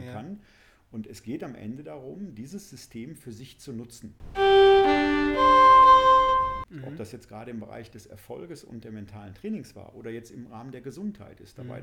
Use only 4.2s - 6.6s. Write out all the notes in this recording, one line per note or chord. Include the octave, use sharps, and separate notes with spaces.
G4
D4
C5
C5